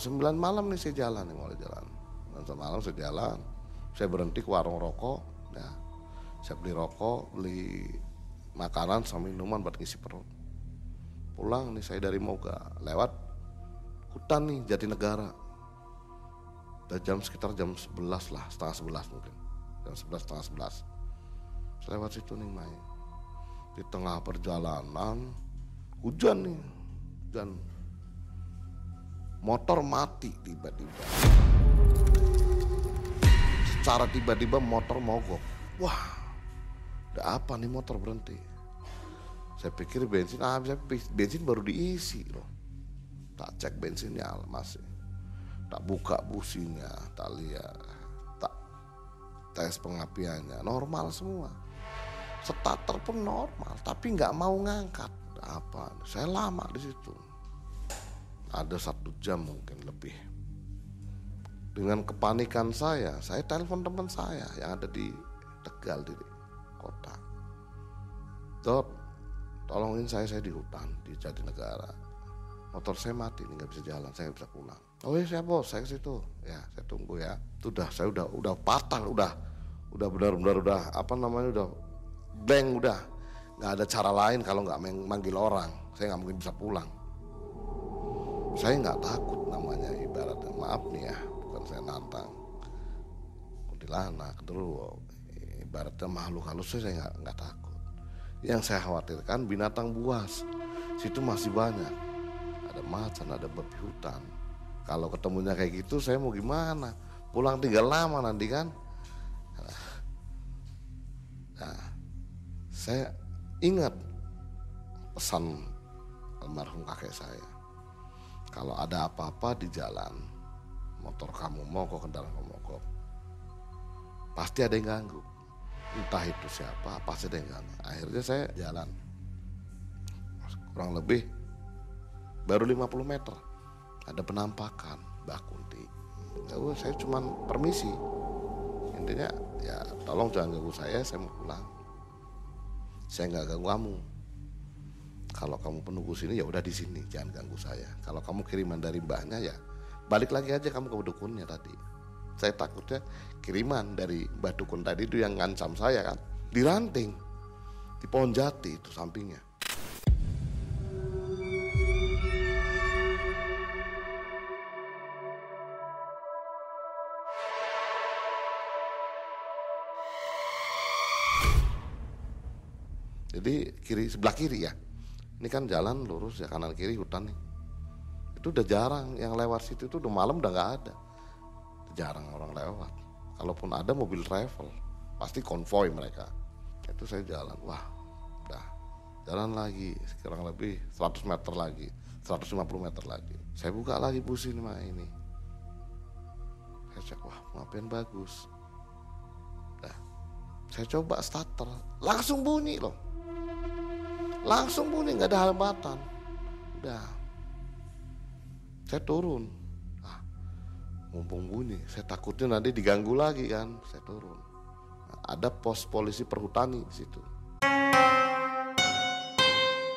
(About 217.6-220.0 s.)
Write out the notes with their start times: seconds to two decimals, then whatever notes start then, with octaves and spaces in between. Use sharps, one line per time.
217.62 C#4
217.93 C4
218.78 F#5
219.38 C5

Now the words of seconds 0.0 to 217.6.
9 malam nih saya jalan nih mulai jalan. Jam malam saya jalan. Saya berhenti ke warung rokok ya. Saya beli rokok beli makanan sama minuman buat ngisi perut. Pulang nih saya dari Moga lewat hutan nih Jatinegara. Udah jam sekitar jam 11 lah setengah 11 mungkin. Jam 11 setengah 11 saya lewat situ nih main di tengah perjalanan hujan nih hujan. Motor mati tiba-tiba. Secara tiba-tiba motor mogok. Wah ada apa nih motor berhenti? Saya pikir bensin ah bensin baru diisi loh. Tak cek bensinnya masih. Tak buka businya tak lihat tak tes pengapiannya. Normal semua starter pun normal tapi nggak mau ngangkat apa saya lama di situ ada satu jam mungkin lebih dengan kepanikan saya, saya telepon teman saya yang ada di Tegal di kota. Dot, tolongin saya, saya di hutan di Jatinegara. Motor saya mati, ini nggak bisa jalan, saya nggak bisa pulang. Oh iya saya bos, saya ke situ. Ya, saya tunggu ya. Itu udah, saya udah, udah patah, udah, udah benar-benar udah apa namanya udah blank udah. Nggak ada cara lain kalau nggak manggil orang, saya nggak mungkin bisa pulang. Saya nggak takut namanya ibaratnya maaf nih ya saya nantang. Kuntilanak dulu ibaratnya makhluk halus saya nggak nggak takut. Yang saya khawatirkan binatang buas. Situ masih banyak. Ada macan ada babi hutan. Kalau ketemunya kayak gitu saya mau gimana? Pulang tinggal lama nanti kan saya ingat pesan almarhum kakek saya. Kalau ada apa-apa di jalan motor kamu mogok kendaraan kamu mogok pasti ada yang ganggu. Entah itu siapa pasti ada yang ganggu. Akhirnya saya jalan. Kurang lebih baru 50 meter ada penampakan Mbak Kunti. Ya saya cuman permisi. Intinya ya tolong jangan ganggu saya saya mau pulang saya nggak ganggu kamu. Kalau kamu penunggu sini ya udah di sini jangan ganggu saya. Kalau kamu kiriman dari mbahnya ya balik lagi aja kamu ke dukunnya tadi. Saya takutnya kiriman dari mbak dukun tadi itu yang ngancam saya kan. Di ranting di pohon jati itu sampingnya jadi kiri sebelah kiri ya. Ini kan jalan lurus ya kanan kiri hutan nih. Itu udah jarang yang lewat situ itu udah malam udah nggak ada. Jarang orang lewat. Kalaupun ada mobil travel pasti konvoy mereka. Itu saya jalan wah udah. Jalan lagi sekarang lebih 100 meter lagi 150 meter lagi. Saya buka lagi busi mah ini. Saya cek wah ngapain bagus. Udah, saya coba starter langsung bunyi loh langsung bunyi nggak ada hambatan. Udah. Saya turun. Ah, mumpung bunyi saya takutnya nanti diganggu lagi kan. Saya turun. Nah, ada pos polisi perhutani di situ.